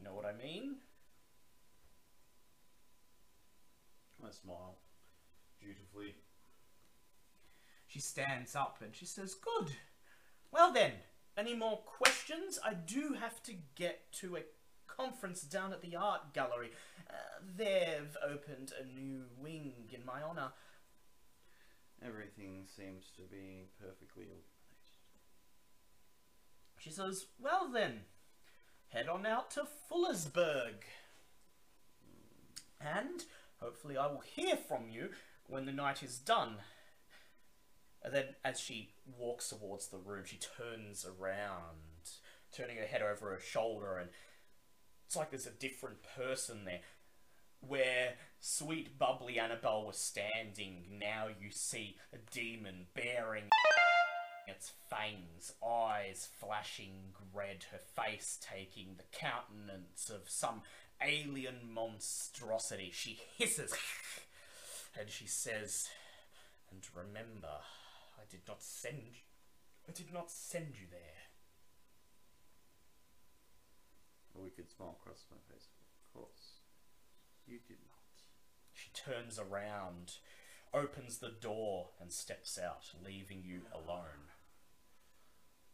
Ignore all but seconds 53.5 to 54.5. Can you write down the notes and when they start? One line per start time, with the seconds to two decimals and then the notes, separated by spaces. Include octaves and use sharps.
53.52 A5
53.58 B5
53.64 D#5
53.71 G6
53.77 F5